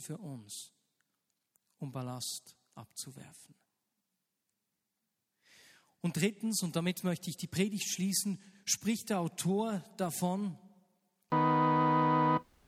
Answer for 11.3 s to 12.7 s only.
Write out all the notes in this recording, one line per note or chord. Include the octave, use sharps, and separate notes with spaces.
D#3 B3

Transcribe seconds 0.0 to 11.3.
für uns, um Ballast abzuwerfen. Und drittens, und damit möchte ich die Predigt schließen, spricht der Autor davon,